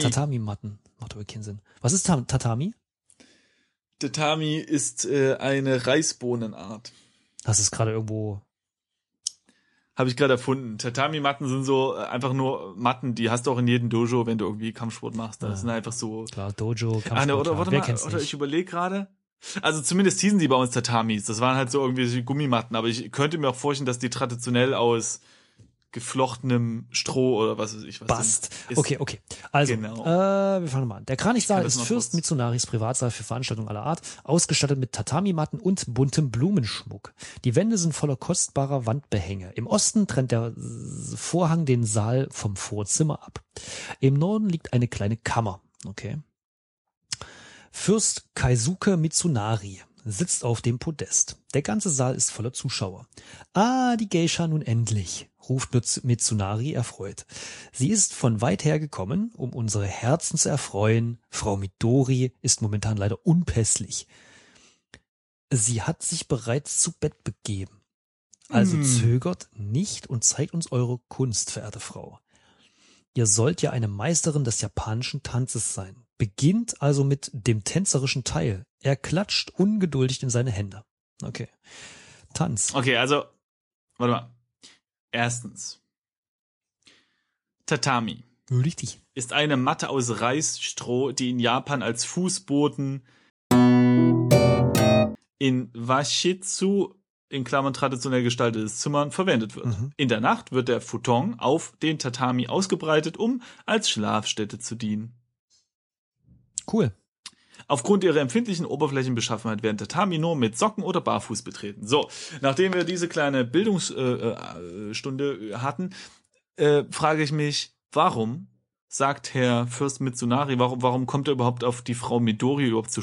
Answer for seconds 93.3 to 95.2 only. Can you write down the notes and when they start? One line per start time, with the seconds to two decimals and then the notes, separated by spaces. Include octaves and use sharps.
93.51 B2 B3
93.97 E3
94.31 F1 F#4 D5
94.75 A2 D#5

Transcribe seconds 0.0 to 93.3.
Tatami-Matten. Macht aber keinen Sinn. Was ist Ta- Tatami? Tatami ist äh, eine Reisbohnenart. Das ist gerade irgendwo. Habe ich gerade erfunden. Tatami-Matten sind so äh, einfach nur Matten, die hast du auch in jedem Dojo, wenn du irgendwie Kampfsport machst. Das Ja. sind einfach so. Klar, Dojo, Kampfsport, Ah, ne, oder warte Wer mal, oder ich überlege gerade. Also zumindest hießen die bei uns Tatamis. Das waren halt so irgendwie Gummimatten, aber ich könnte mir auch vorstellen, dass die traditionell aus geflochtenem Stroh oder was weiß ich was Bast. Okay, okay. Also, Genau. äh, wir fangen mal an. Der Kranichsaal ist Fürst kurz- Mitsunaris Privatsaal für Veranstaltungen aller Art, ausgestattet mit Tatami-Matten und buntem Blumenschmuck. Die Wände sind voller kostbarer Wandbehänge. Im Osten trennt der Vorhang den Saal vom Vorzimmer ab. Im Norden liegt eine kleine Kammer. Okay. Fürst Kaisuke Mitsunari sitzt auf dem Podest. Der ganze Saal ist voller Zuschauer. Ah, die Geisha nun endlich, ruft Mitsu- Mitsunari erfreut. Sie ist von weit her gekommen, um unsere Herzen zu erfreuen. Frau Midori ist momentan leider unpässlich. Sie hat sich bereits zu Bett begeben. Also Hm. zögert nicht und zeigt uns eure Kunst, verehrte Frau. Ihr sollt ja eine Meisterin des japanischen Tanzes sein. Beginnt also mit dem tänzerischen Teil. Er klatscht ungeduldig in seine Hände. Okay. Tanz. Okay, also, warte mal. Erstens. Tatami Richtig. ist eine Matte aus Reisstroh, die in Japan als Fußboden